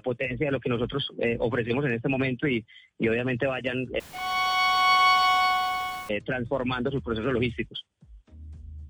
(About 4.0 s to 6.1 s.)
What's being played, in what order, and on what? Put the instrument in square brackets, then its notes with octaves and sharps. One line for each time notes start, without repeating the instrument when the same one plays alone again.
[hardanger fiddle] F#5 C#6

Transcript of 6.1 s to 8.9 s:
transformando sus procesos logísticos.